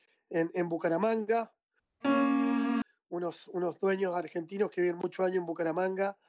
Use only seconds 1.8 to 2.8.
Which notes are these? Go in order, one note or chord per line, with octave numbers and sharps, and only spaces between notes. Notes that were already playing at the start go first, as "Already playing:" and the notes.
A#3 C#4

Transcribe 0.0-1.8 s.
en Bucaramanga